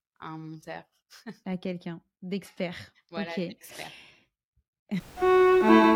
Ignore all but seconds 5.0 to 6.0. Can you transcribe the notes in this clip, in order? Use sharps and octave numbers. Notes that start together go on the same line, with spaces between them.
F#4
A3 E4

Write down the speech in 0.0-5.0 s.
à un monteur. à quelqu'un d'expert. Voilà, d'expert.